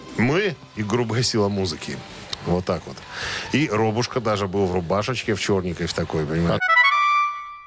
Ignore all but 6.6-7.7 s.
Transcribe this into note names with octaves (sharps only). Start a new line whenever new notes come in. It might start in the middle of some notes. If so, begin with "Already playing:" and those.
F#5
E5
B5
C#6
D6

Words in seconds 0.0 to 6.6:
мы и грубая сила музыки. Вот так вот. И Робушка даже был в рубашечке, в черненькой, в такой, понимаешь?